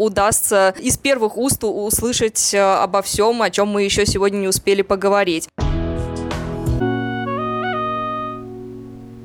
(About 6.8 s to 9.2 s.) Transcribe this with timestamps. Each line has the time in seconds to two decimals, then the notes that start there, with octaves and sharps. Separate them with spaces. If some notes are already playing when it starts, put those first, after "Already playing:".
Already playing: A#2 A#3 C#4 F#4 F#5
7.26 C#5
7.38 D#5
7.63 F#5
7.73 D#5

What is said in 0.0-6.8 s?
удастся из первых уст услышать э, обо всем, о чем мы еще сегодня не успели поговорить.